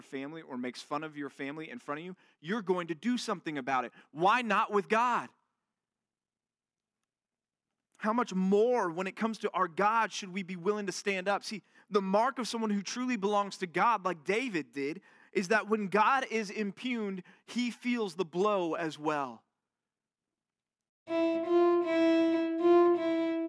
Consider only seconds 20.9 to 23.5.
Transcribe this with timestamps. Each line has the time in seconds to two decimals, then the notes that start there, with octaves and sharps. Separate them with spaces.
21.09 E4
21.47 F4
21.84 E4
22.60 F4
22.97 E4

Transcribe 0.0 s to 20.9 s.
family or makes fun of your family in front of you, you're going to do something about it. Why not with God? How much more, when it comes to our God, should we be willing to stand up? See, the mark of someone who truly belongs to God, like David did, is that when God is impugned, he feels the blow as well.